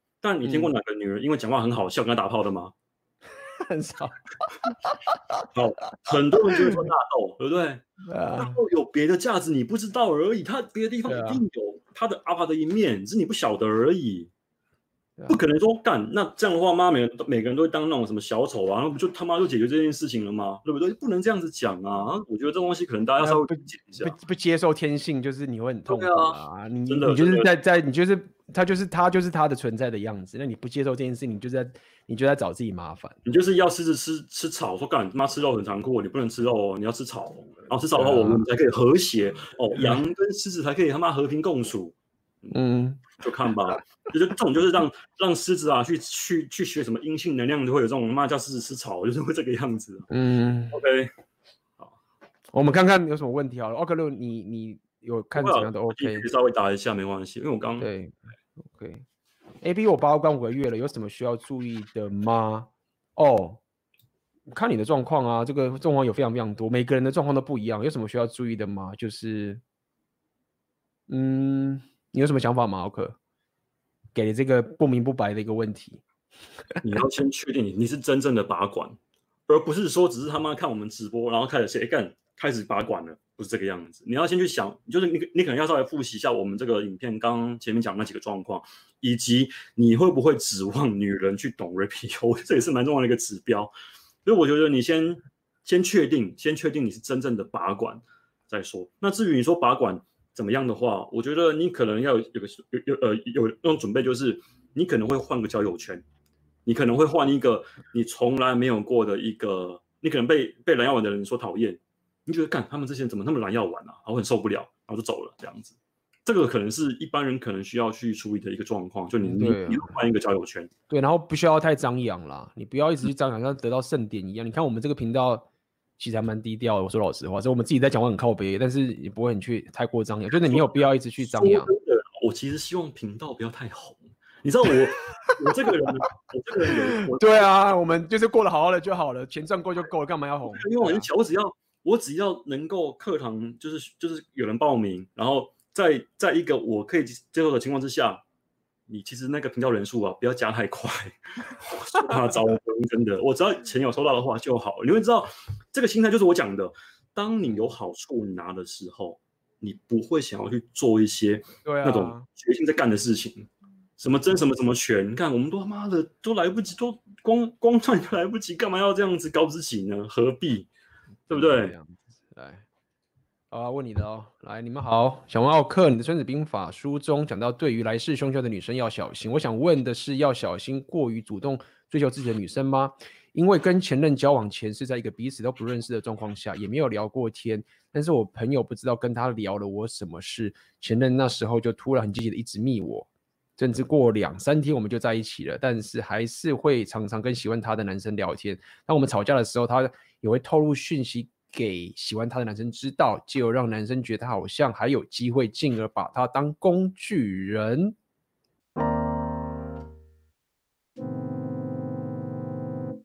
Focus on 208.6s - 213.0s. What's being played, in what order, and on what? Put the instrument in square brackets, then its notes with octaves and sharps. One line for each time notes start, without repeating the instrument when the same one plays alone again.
[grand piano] D#2 A#3 C4 D5 E5 A#5
[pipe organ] A2 C3 D#3 B3 C4